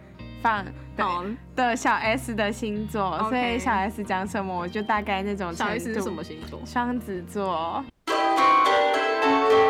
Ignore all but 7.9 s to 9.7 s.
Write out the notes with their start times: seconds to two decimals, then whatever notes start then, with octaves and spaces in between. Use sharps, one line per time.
8.08 E4 G4 C5 D#5
8.36 C4 D#4 F#4 B4
8.65 B3 D4 G4 A#4
8.93 C4 E4 A4 C5
9.22 A3 C#4 F#4 A4
9.50 A3 C4 D#4 G4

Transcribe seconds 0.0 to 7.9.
放 的小 S 的星座所以小 S 讲什么我就大概那种小程 S。是什么？星座？双子座。